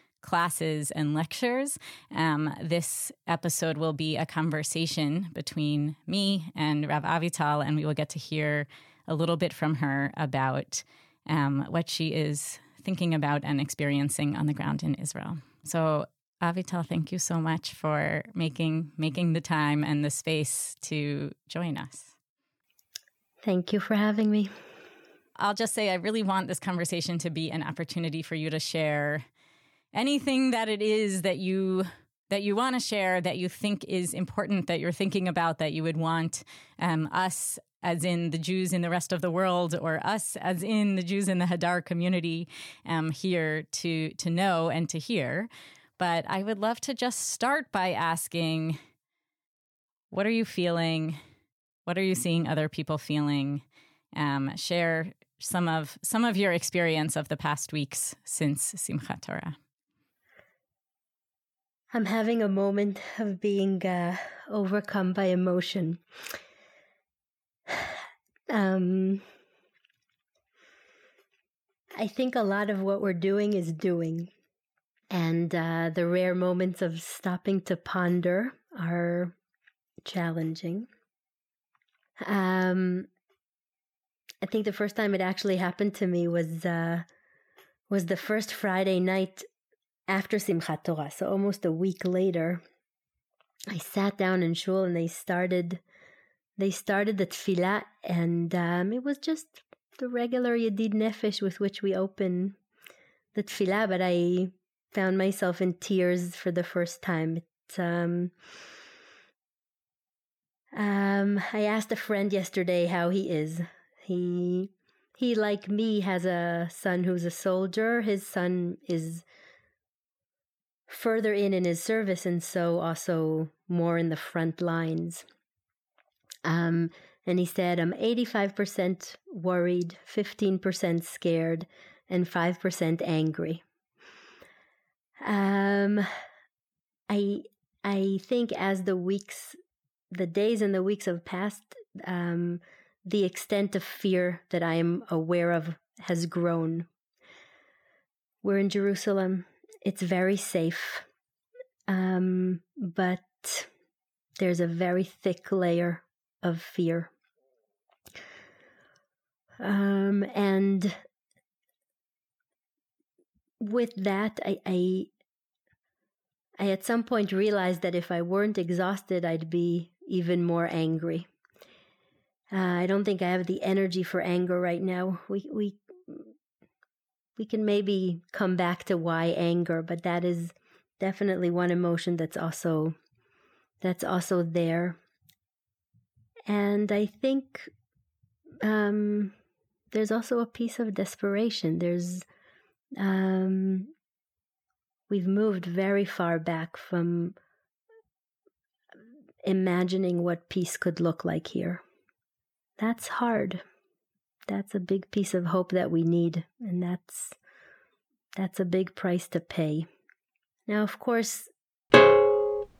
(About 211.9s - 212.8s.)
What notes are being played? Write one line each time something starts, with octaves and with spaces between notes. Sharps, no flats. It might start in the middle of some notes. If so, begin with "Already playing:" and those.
G#4 C5 C#5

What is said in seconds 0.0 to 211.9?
classes and lectures, um, this episode will be a conversation between me and Rav Avital, and we will get to hear a little bit from her about um, what she is thinking about and experiencing on the ground in Israel. So, Avital, thank you so much for making making the time and the space to join us. Thank you for having me. I'll just say I really want this conversation to be an opportunity for you to share anything that it is that you that you want to share that you think is important that you're thinking about that you would want um, us as in the Jews in the rest of the world, or us as in the Jews in the Hadar community um, here to to know and to hear. But I would love to just start by asking what are you feeling? What are you seeing other people feeling? Um, share some of some of your experience of the past weeks since Simchat Torah. I'm having a moment of being uh, overcome by emotion. Um, I think a lot of what we're doing is doing. And uh, the rare moments of stopping to ponder are challenging. Um, I think the first time it actually happened to me was uh, was the first Friday night after Simchat Torah, so almost a week later. I sat down in shul and they started they started the tefillah, and um, it was just the regular Yedid Nefesh with which we open the tefillah, but I found myself in tears for the first time. It, um, um, I asked a friend yesterday how he is. He he like me has a son who's a soldier. His son is further in in his service and so also more in the front lines. Um, and he said, I'm 85% worried, 15% scared, and 5% angry. Um, I I think as the weeks, the days and the weeks have passed, um, the extent of fear that I am aware of has grown. We're in Jerusalem. It's very safe, um, but there's a very thick layer of fear. Um, and with that, I, I, I at some point realized that if I weren't exhausted, I'd be even more angry. Uh, I don't think I have the energy for anger right now. We we we can maybe come back to why anger, but that is definitely one emotion that's also that's also there. And I think um, there's also a piece of desperation. There's um, we've moved very far back from imagining what peace could look like here. that's hard. That's a big piece of hope that we need, and that's that's a big price to pay. Now, of course,